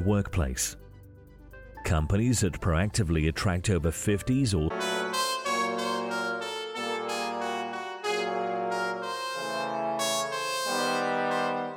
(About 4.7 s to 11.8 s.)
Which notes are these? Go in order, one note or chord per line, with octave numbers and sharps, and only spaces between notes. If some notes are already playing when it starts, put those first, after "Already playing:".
Already playing: A#2 F#3 A3 C#4
B4
C5
A#2 F#3 A#3 C#5
C5
A#4
A4
A#2 G3 A#3 A4
G#4
F#4
F#4
A#2 F#3 A#3 G#4
A#4
C5
C#3 E3 A3
C#5
C5
D#3 G3 B3
C5